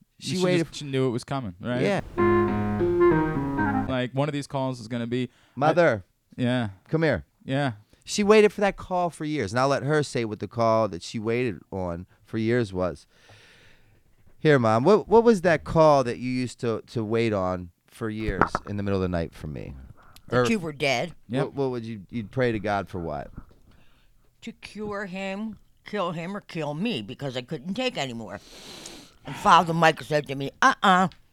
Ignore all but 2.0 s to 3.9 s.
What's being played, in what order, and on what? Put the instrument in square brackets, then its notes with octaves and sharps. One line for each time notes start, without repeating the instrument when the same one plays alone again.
[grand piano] G#2 [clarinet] F4
[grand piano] G#2
F3
[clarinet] F4
[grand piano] D#3 [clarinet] D#4
[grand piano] C#3
[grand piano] G#2 [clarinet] D#4
[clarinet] C#4
C4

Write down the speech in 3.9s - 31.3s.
like one of these calls is going to be Mother, yeah come here. yeah She waited for that call for years, and I'll let her say what the call that she waited on for years was. Here, mom, what what was that call that you used to to wait on for years in the middle of the night for me? Or that you were dead, Yeah. what, what would you you'd pray to God for what? to cure him, kill him, or kill me because I couldn't take anymore. And Father Michael said to me, uh uh